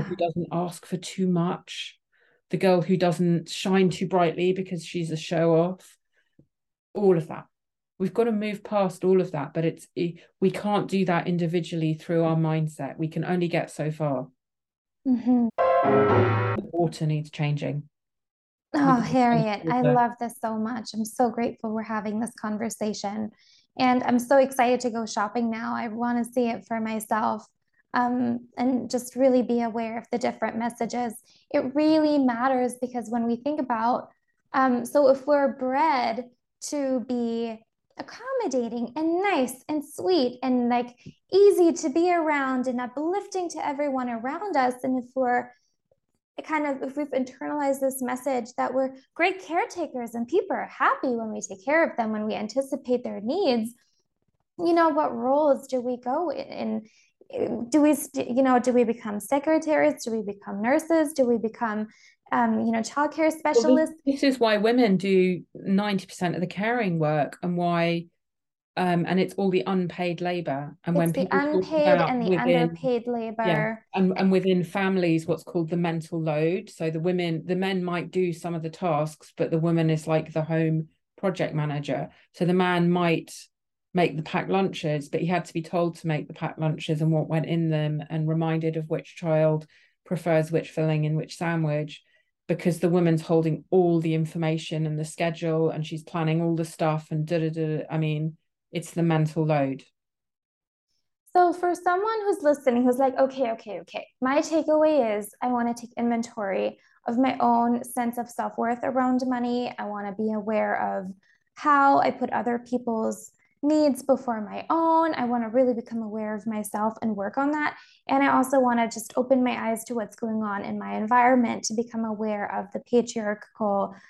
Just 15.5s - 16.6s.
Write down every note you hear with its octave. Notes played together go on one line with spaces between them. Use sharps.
C5 C#5 E5 F5 C6
G#2 C3 G#3 C#4 E4
A2 F#3 G3 B3 A#5 F6